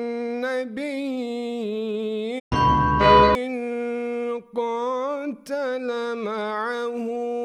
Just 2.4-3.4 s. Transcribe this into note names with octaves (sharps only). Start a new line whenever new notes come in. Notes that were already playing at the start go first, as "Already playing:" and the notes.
C#2 B2 D3 B5 C#6 G6
G#3 B4